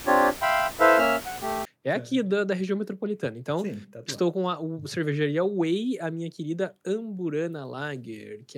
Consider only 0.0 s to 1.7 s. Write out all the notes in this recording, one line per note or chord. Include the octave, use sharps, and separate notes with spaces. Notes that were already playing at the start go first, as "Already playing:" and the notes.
C4 D4 F4 G4 C#5
E5 F5 G5 B5 C6
E4 A4 B4 C5 E5 F5
A#3 C#4 E5 F6
F#5
A3 G4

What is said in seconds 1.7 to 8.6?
É aqui da, da região metropolitana. Então, Sim, tá Estou com a o cervejaria Way, a minha querida Amburana Lager, que